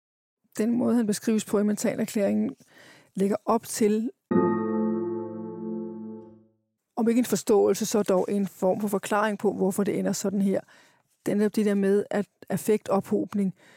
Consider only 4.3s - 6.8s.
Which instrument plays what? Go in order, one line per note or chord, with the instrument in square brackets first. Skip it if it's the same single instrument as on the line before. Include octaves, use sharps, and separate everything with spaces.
[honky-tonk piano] A2 F3 A3 A4 D#6 A#6